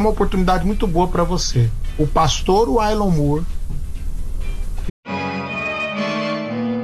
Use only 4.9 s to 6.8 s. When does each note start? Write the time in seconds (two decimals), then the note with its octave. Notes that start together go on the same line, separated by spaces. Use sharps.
5.06 F#2 C#3 G3 B4 G#5 D#6
5.46 D2 A3 D#5
5.93 D#3 G#3 A3 D5 C6 C#6
6.45 A#2 B3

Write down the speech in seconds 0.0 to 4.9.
uma oportunidade muito boa para você. O pastor Waylon Moore, que